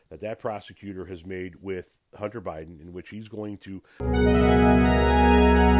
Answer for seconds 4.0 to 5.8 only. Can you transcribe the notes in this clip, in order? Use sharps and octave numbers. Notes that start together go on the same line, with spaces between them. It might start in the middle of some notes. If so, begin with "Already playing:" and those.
Already playing: C#2 B2 F#3 B3 G#4 A#4
F#5
D#5
E5
F#5
G#5
A#5
G#5
G#5
F#5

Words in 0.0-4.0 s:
that that prosecutor has made with Hunter Biden, in which he's going to